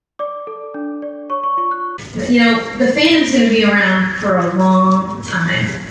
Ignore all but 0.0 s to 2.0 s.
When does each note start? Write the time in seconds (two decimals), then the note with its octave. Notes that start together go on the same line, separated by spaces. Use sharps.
0.19 D5 D6
0.47 A4
0.74 D4
1.02 D5
1.30 C#5 C#6
1.43 C#6
1.57 F4 C#6
1.71 F#6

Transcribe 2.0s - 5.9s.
you know, the fandom's going to be around for a long time,